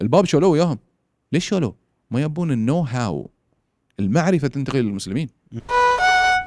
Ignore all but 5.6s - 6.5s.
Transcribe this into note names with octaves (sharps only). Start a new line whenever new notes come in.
B4
F#5